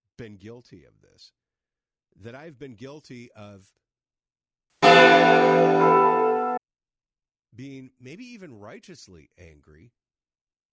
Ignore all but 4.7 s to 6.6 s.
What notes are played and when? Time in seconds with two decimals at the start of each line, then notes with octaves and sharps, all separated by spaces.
4.82 E3 G3 B3 D4 A4
5.79 A4 B4 F5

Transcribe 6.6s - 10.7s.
being maybe even righteously angry,